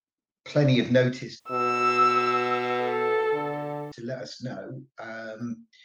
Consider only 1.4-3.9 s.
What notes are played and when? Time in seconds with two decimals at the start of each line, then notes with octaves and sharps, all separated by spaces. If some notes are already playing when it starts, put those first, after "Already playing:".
1.51 B2 E6
2.83 A4
3.33 D3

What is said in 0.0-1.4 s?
plenty of notice